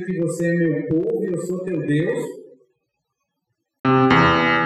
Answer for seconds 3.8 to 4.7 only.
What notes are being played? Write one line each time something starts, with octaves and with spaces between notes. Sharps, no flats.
C3
E2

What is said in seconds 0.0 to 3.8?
que você é meu povo e eu sou teu Deus.